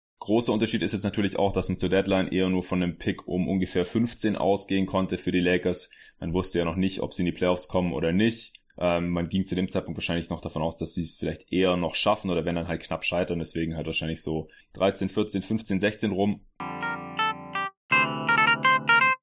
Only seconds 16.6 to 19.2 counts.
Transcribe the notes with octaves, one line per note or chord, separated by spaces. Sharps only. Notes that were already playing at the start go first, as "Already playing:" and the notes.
Already playing: F2 D3 G3
A#4
A4
G4
D2 C3 E3 C5
A#4
A4
A#4
C5
A#4
C5